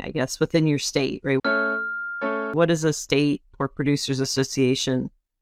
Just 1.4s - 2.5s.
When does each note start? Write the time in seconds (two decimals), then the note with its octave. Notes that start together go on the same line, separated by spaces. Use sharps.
1.44 A3 C#4 A4 C#5 F6
2.21 A3 C#4 A4 C#5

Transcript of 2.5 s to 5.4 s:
What does a state pork producers association